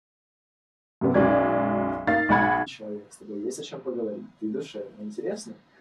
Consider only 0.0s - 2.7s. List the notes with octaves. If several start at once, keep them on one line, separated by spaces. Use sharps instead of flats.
F#2 C3 B3
B1 F#2 F#3 G#3 D5 G#6
A#3 D#4 F5 A6
B1 G#3 F#5 B5 G#6